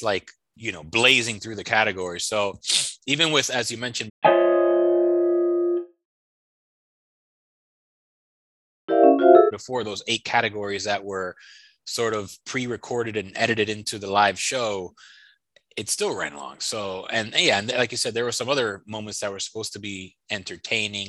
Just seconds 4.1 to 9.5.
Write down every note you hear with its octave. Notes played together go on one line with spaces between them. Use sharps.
F4 C5 C#5 D#5 E5 G#5
E4 G4 A#4 D5 E5 F5
C#4
F4 F#4 C5 E5 F5
G#4 A4 E6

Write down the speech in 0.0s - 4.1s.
like you know blazing through the categories. So even with as you mentioned